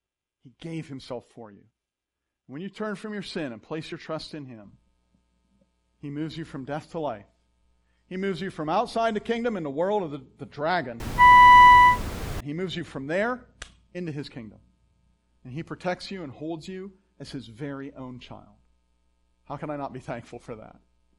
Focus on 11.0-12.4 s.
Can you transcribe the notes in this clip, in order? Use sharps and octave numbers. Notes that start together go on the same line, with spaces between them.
B5